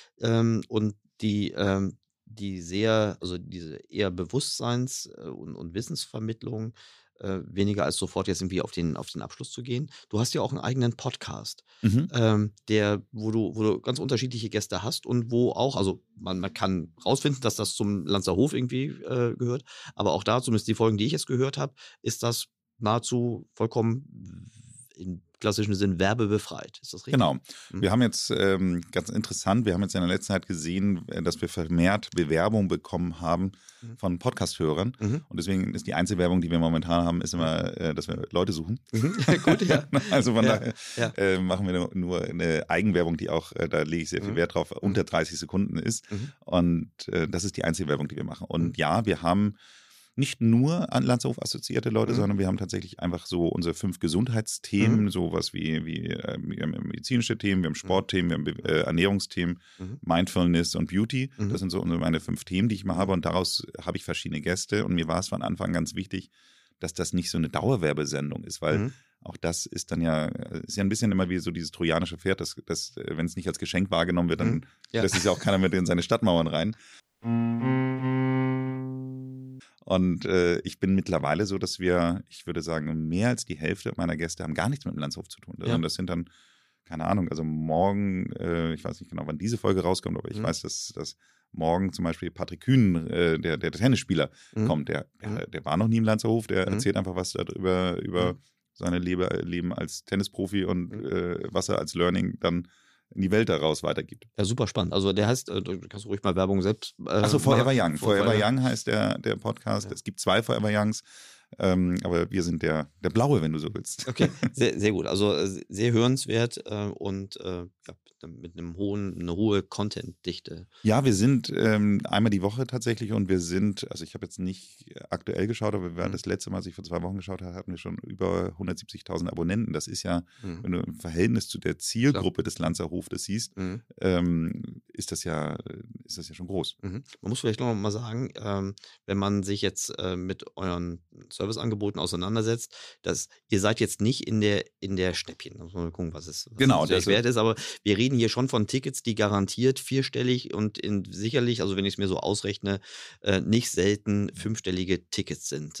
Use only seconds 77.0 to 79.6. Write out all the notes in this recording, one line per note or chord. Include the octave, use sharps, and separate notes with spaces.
A#2
C3
C3